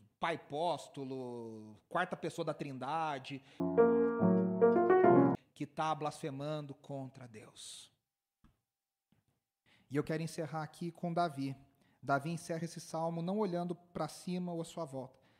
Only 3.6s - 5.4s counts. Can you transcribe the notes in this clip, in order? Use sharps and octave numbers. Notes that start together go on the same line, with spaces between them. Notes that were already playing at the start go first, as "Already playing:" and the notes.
Already playing: F#2 F3
A#3
A2 F#3
A#3
F4
F#4
C2 A#2 F3 F4
C#4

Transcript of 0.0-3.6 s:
pai apóstolo, quarta pessoa da trindade,